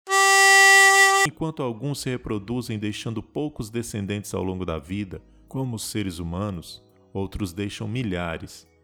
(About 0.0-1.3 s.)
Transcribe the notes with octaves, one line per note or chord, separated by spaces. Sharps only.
G4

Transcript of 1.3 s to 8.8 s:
enquanto alguns se reproduzem deixando poucos descendentes ao longo da vida, como os seres humanos, outros deixam milhares,